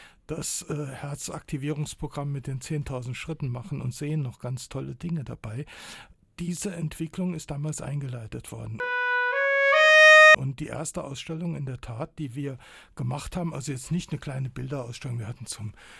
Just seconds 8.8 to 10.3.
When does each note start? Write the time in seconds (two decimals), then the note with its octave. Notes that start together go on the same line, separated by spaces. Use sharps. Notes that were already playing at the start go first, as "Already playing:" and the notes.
Already playing: B4
9.33 C#5
9.73 D#5